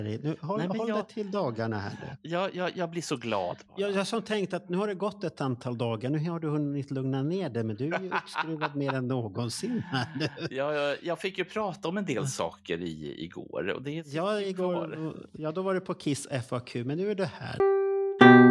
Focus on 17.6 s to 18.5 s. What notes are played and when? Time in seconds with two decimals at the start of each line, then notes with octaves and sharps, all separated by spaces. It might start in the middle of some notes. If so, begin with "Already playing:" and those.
Already playing: G4
18.21 B2 G4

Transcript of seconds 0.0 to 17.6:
Nu, håll Nej, håll jag- dig till dagarna här. Jag, jag, jag blir så glad. Jag, jag som tänkt att nu har det gått ett antal dagar, nu har du hunnit lugna ner dig men du är ju uppskruvad mer än någonsin här nu. Jag, jag, fick ju prata om en del saker i, igår. Och det Ja, sitter kvar. igår, ja, då var det på Kiss FAQ, men nu är du här.